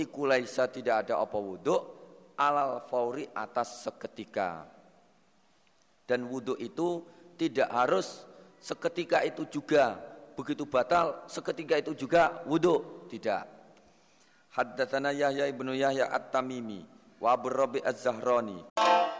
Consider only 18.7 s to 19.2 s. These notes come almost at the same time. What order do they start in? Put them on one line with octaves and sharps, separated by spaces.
A3 F3 D#3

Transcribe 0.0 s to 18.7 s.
ikulaisa tidak ada apa wudu alal fauri atas seketika. Dan wudu itu tidak harus seketika itu juga begitu batal seketika itu juga wudu. Tidak. Haddatsana Yahya ibnu Yahya At-Tamimi wa Abu Rabi Az-Zahrani.